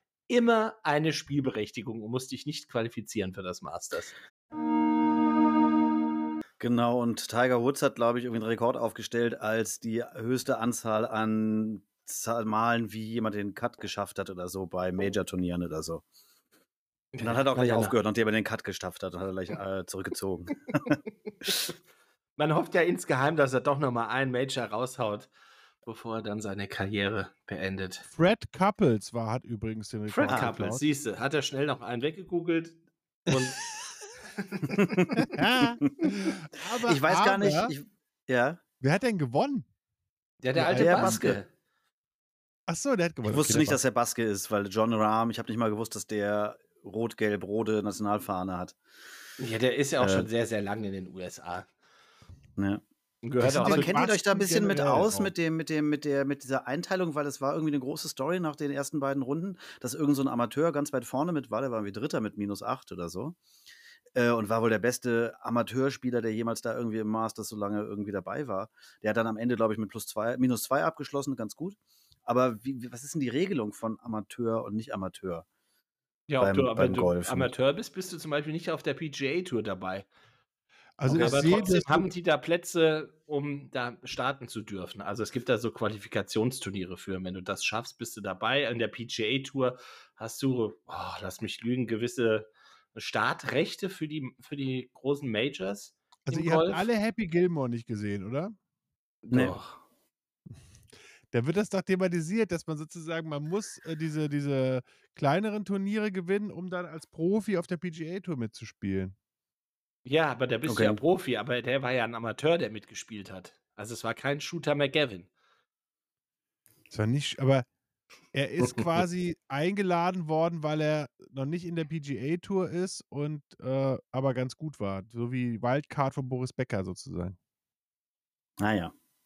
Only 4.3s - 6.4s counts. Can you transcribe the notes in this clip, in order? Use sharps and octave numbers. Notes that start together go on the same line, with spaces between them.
A#3 D#4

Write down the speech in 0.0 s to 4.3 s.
immer eine Spielberechtigung und musst dich nicht qualifizieren für das Masters.